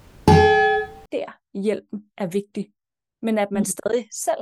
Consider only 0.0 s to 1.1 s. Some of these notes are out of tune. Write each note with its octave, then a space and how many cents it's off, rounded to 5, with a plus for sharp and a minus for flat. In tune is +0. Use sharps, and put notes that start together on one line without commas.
G#4 +40 G5 -10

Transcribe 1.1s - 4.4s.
der, hjælpen er vigtig. Men at man mm. stadig selv